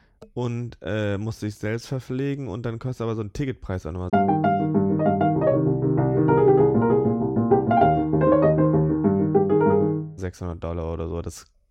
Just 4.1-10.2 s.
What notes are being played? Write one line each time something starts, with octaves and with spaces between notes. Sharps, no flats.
G2 F5
D#3 G5
G2 F5
D#3
G2
D#3
D#5
G2 F5
D#3 F5
C2
D#5
C#5
C3 D#3
C2
C3 D#3
C2
C3 D#3
C2 A#4
G#4
C3 D#3 G4
C2 G#4
A#2
A#4
C2 G#4
A#2
C2
A#2
C2 G4
A#2 F5
G5
D#2 F5
D#3
D#2
C5
D#3
C#5
D#2 D#5
D#3 C5
D#2
D#3
G2
D#3
G2 G4
D#3 G#4
A#4
G2 G#4
D#3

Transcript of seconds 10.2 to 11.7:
600 Dollar oder so. Das ist